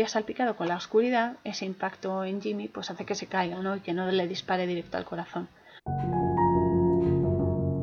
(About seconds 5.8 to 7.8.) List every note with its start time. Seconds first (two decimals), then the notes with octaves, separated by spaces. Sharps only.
5.86 F#1 F#5
6.03 F3
6.12 G#5
6.21 F#2
6.37 F3 A#5
6.55 F#2
6.72 F3
6.89 F#2
7.06 F#1
7.23 F#2
7.39 F#2
7.57 F#1